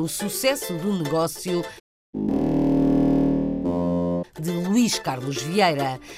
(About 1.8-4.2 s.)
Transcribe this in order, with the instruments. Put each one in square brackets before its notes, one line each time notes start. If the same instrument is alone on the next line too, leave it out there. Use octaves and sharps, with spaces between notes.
[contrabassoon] G#1
D#1
F2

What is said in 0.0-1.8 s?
o sucesso do negócio